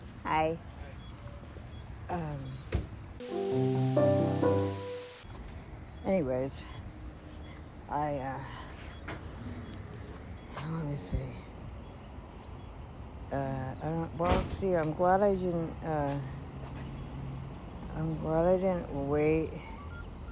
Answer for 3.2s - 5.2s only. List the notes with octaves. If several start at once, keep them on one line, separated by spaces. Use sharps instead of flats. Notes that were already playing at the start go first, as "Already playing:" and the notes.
Already playing: B3
G3 F4
G4
C3
C3
G2 D5
E3
G2 B4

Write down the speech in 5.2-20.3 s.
Anyways, I. Uh, let me see. Uh, I don't. Well, see, I'm glad I didn't. Uh, I'm glad I didn't wait